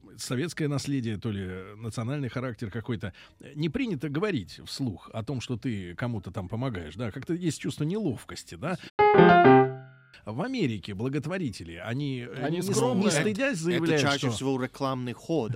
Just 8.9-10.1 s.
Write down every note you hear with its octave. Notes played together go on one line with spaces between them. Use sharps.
G#4
F3 G#3 G4
F4
C3 G4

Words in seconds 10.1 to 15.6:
В Америке благотворители, они, э, Они не, скромные. не стыдясь заявляют, Это чаще что... всего рекламный ход.